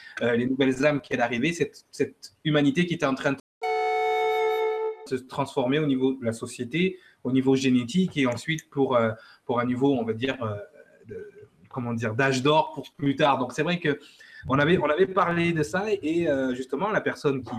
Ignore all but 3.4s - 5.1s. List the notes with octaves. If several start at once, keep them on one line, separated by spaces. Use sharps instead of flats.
A4 F#5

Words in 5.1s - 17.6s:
se transformer au niveau de la société, au niveau génétique, et ensuite pour, euh, pour un niveau, on va dire, euh, de, comment dire, d'âge d'or pour plus tard. Donc c'est vrai que on avait, parlé de ça et justement la personne